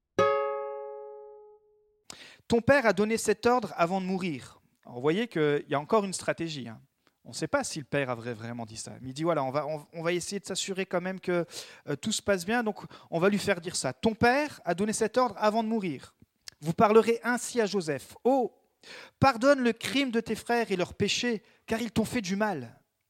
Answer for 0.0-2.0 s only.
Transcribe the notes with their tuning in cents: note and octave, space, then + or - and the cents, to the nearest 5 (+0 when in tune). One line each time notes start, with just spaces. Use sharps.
G#4 +25 C#5 +0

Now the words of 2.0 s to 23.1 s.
Ton père a donné cet ordre avant de mourir. Alors, vous voyez qu'il y a encore une stratégie. hein. On ne sait pas si le père a vra- vraiment dit ça. Mais il dit, voilà, on va, on, on va essayer de s'assurer quand même que euh, tout se passe bien, donc on va lui faire dire ça. Ton père a donné cet ordre avant de mourir. Vous parlerez ainsi à Joseph. Oh, pardonne le crime de tes frères et leurs péchés, car ils t'ont fait du mal.